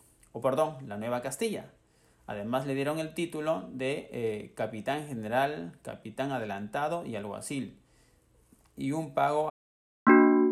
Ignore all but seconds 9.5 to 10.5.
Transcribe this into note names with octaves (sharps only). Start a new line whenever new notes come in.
A#3 D4 F#4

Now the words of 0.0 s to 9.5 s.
o perdón, la Nueva Castilla, Además le dieron el título de eh, capitán general, capitán adelantado y alguacil, y un pago